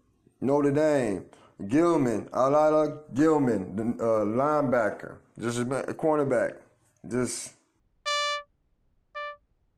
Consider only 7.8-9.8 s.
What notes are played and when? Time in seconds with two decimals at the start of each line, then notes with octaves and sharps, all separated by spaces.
8.06 D5
9.15 D5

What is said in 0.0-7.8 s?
Notre Dame, Gilman, Alohi Gilman, the uh, linebacker, just a cornerback, just